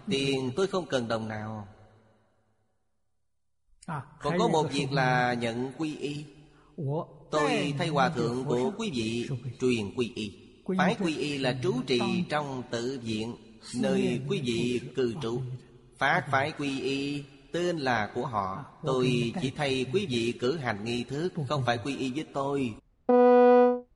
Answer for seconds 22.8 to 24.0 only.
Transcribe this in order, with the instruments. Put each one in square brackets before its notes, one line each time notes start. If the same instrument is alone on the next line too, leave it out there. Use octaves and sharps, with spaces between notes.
[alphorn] B3